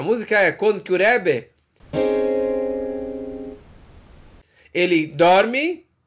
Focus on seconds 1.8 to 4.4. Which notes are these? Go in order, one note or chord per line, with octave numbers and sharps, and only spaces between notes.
C4 C#4 D#4 G4 G#4 C5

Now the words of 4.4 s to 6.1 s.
ele dorme,